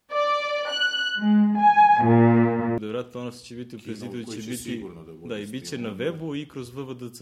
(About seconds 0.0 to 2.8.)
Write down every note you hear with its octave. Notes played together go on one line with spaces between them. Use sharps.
D5
F#6
G#3
G#5
A#2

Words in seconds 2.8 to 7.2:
da, verovatno ono što će biti u prezidiju će će biti... da bude da, i bit će na webu i kroz VVDC